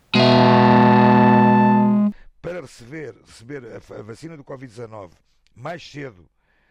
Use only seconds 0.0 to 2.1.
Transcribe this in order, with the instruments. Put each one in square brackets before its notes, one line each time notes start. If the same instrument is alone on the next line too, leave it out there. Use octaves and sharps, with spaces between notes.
[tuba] B2 [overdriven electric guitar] G#3 E5 [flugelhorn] A5